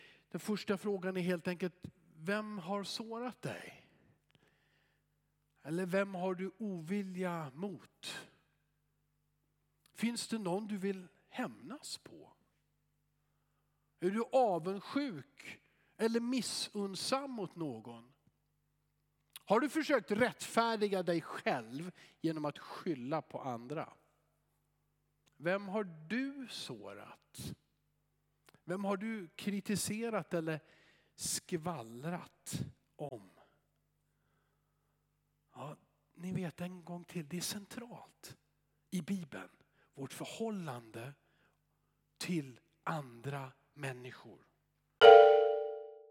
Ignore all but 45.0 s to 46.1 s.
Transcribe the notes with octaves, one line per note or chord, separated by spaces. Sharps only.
A4 A#4 D5 F5 G5